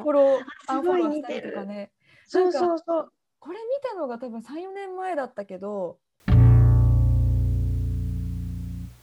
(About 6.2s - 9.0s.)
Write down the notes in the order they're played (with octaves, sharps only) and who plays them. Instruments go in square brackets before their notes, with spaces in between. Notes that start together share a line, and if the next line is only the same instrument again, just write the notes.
[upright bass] A#1 F2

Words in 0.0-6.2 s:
フォローすごい似てる。とかね そうそうそう、これ見たのが多分34年前だったけど、